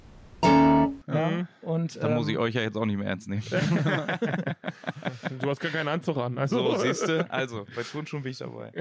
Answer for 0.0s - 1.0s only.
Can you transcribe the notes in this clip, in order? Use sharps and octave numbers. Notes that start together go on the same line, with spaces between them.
D#2 C#4 A4 D5 E5 A#5